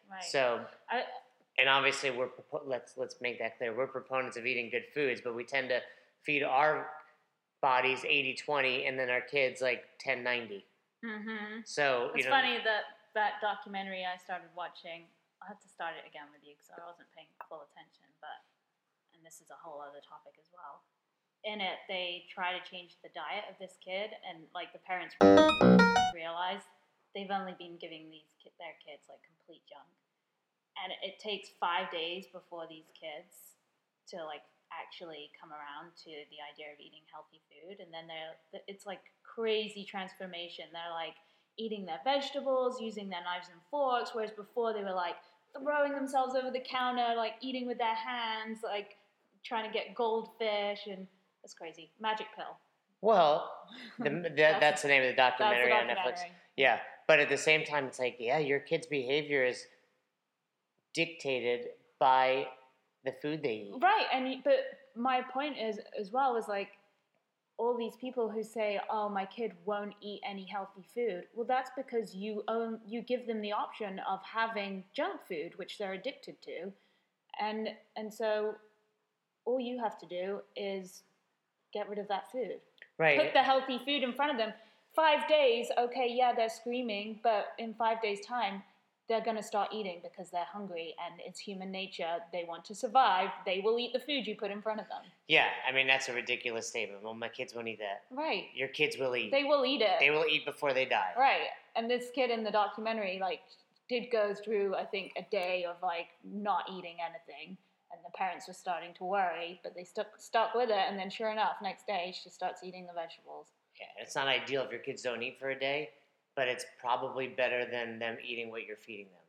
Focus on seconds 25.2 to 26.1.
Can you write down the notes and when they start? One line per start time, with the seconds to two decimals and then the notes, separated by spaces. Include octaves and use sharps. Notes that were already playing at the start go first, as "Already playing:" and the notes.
25.21 G2
25.37 D#4
25.49 D#6
25.61 B1
25.79 A#4
25.96 F#5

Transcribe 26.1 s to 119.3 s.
realize they've only been giving these ki- their kids like complete junk, and it takes five days before these kids to like actually come around to the idea of eating healthy food, and then they're it's like crazy transformation. They're like eating their vegetables, using their knives and forks, whereas before they were like throwing themselves over the counter, like eating with their hands, like trying to get goldfish, and it's crazy. Magic pill. well, the, that, that's the name of the That's the documentary on Netflix. Yeah, but at the same time, it's like, yeah, your kid's behavior is dictated by the food they eat. Right, and but my point is as well is like all these people who say, "Oh, my kid won't eat any healthy food." Well, that's because you own you give them the option of having junk food, which they're addicted to, and and so all you have to do is get rid of that food. Right. Put the healthy food in front of them. Five days, okay, yeah, they're screaming, but in five days' time, they're going to start eating because they're hungry and it's human nature. They want to survive. They will eat the food you put in front of them. yeah, I mean, that's a ridiculous statement. Well, my kids won't eat that. Right. Your kids will eat. They will eat it. They will eat before they die. Right. And this kid in the documentary, like, did go through, I think, a day of, like, not eating anything. And the parents were starting to worry, but they stuck, stuck with it. And then, sure enough, next day, she starts eating the vegetables. Yeah, it's not ideal if your kids don't eat for a day, but it's probably better than them eating what you're feeding them.